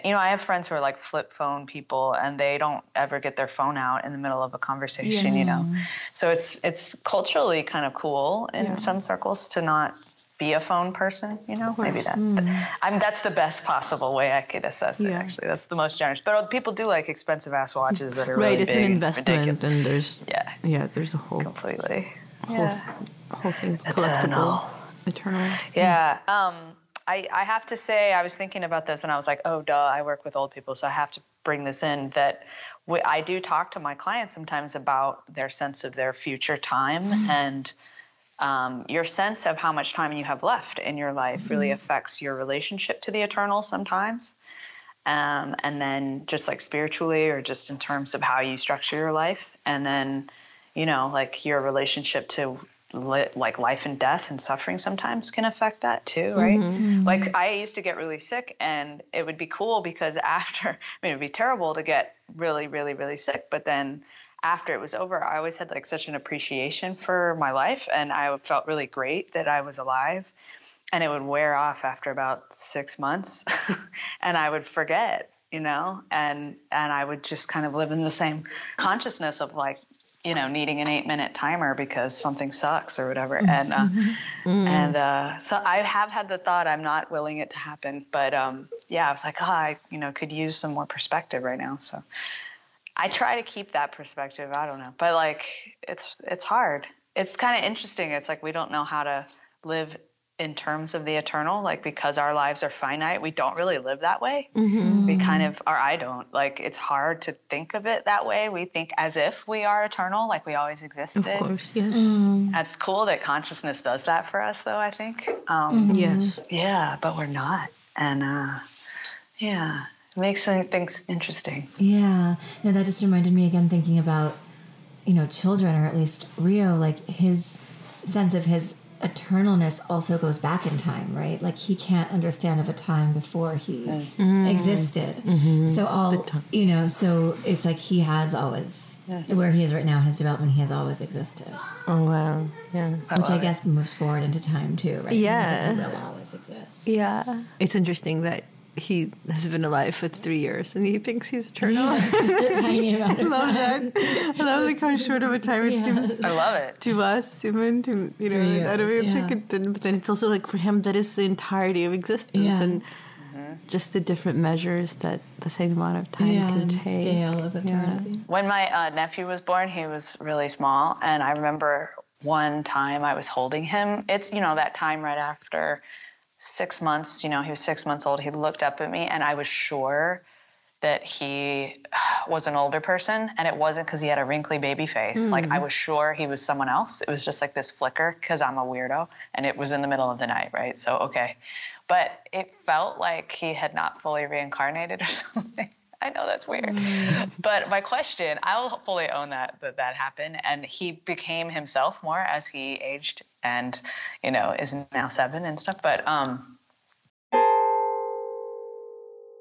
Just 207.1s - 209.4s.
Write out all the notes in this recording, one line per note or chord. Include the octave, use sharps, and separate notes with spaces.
G#4 A#4 C5 G5 A5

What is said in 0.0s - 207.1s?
You know, I have friends who are like flip phone people, and they don't ever get their phone out in the middle of a conversation. You know, so it's it's culturally kind of cool in Yeah. some circles to not be a phone person. You know, maybe that. Hmm. I'm that's the best possible way I could assess it. Yeah. Actually, that's the most generous. But people do like expensive ass watches that are Right. really It's an investment, ridiculous. and there's Yeah, yeah, there's a whole completely. whole, Yeah. whole thing collectible, eternal. Yeah. Um, I, I have to say, I was thinking about this and I was like, oh, duh, I work with old people, so I have to bring this in that we, I do talk to my clients sometimes about their sense of their future time and um, your sense of how much time you have left in your life really affects your relationship to the eternal sometimes. Um, and then just like spiritually or just in terms of how you structure your life. And then, you know, like your relationship to li- like life and death and suffering sometimes can affect that too, right? Mm-hmm. Mm-hmm. Like I used to get really sick and it would be cool because after, I mean, it would be terrible to get really, really, really sick, but then after it was over, I always had like such an appreciation for my life, and I felt really great that I was alive. And it would wear off after about six months, and I would forget, you know, and and I would just kind of live in the same consciousness of like, you know, needing an eight minute timer because something sucks or whatever. And uh, mm-hmm. and uh, so I have had the thought I'm not willing it to happen, but um, yeah, I was like, oh, I you know could use some more perspective right now. So I try to keep that perspective. I don't know, but like it's it's hard. It's kind of interesting. It's like we don't know how to live in terms of the eternal like because our lives are finite we don't really live that way. Mm-hmm. we kind of or i don't. Like it's hard to think of it that way. We think as if we are eternal like we always existed. of course yes. Mm. it's cool that consciousness does that for us though i think. Um, mm-hmm. yes. Yeah but we're not. And uh yeah it makes things interesting. Yeah. No that just reminded me again thinking about you know children or at least rio like his sense of his eternalness also goes back in time, right? Like he can't understand of a time before he mm. existed. Mm-hmm. So all you know, so it's like he has always where he is right now in his development, he has always existed. Oh wow, yeah. Which I, guess moves forward into time too, right? Yeah, like, he will always exist. Yeah, it's interesting that he has been alive for three years and he thinks he's eternal. Yeah, tiny amount of I love time. that. I love like how short of a time it seems. I love it to us, human. To you know, years, I don't even yeah. think it. But then it's also like for him that is the entirety of existence yeah. and mm-hmm. just the different measures that the same amount of time yeah, can take. Scale of eternity. When my uh, nephew was born, he was really small, and I remember one time I was holding him. It's you know that time right after six months, you know, he was six months old, he looked up at me and I was sure that he was an older person and it wasn't because he had a wrinkly baby face. Mm. Like I was sure he was someone else. It was just like this flicker because I'm a weirdo and it was in the middle of the night, right? So, okay. But it felt like he had not fully reincarnated or something. I know that's weird. Mm. But my question, I'll fully own that that that happened and he became himself more as he aged and you know is now 7 and stuff, but um